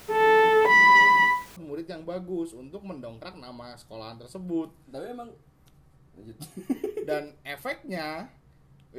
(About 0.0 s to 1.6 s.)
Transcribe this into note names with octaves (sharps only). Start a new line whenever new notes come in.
A4
B5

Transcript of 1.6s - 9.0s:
murid yang bagus untuk mendongkrak nama sekolahan tersebut tapi emang lanjut dan efeknya eh,